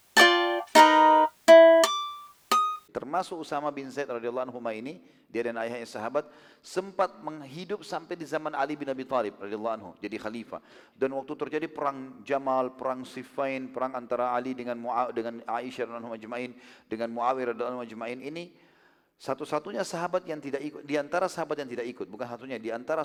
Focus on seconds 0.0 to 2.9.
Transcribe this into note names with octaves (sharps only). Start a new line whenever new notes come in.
F4 D5 G5 A5
D#4 A#4 B4 D#5
E4
D6
D#6